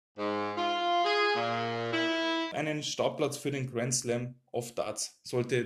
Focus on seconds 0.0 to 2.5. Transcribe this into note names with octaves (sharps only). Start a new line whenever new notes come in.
G#2
F4
G#4
A#2
E4